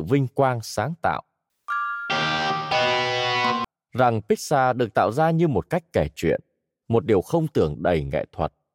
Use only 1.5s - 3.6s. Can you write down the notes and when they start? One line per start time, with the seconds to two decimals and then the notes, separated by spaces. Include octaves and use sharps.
1.68 D6 F6 G#6
2.10 D#2 G4
2.72 B3 F#4 D#5 G5
3.44 A#3 C6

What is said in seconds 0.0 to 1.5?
vinh quang sáng tạo,